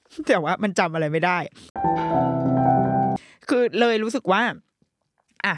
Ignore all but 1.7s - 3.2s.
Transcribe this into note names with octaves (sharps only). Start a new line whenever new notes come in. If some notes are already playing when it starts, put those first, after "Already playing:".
G5
E3 A5
E5
C3 F#5
C3 E5
G5
F#5
G3
G5